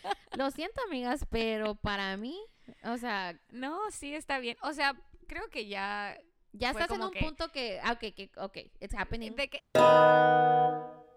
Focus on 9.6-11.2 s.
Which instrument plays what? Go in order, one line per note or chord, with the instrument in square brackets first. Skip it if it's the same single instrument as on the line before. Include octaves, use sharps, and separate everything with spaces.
[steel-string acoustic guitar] D#3 B3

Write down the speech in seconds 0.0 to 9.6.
lo siento amigas, pero para mí, o sea, no, sí, está bien. O sea, creo que ya... ya estás en un que- punto que, ah, ok, que, ok, it's happening, De que,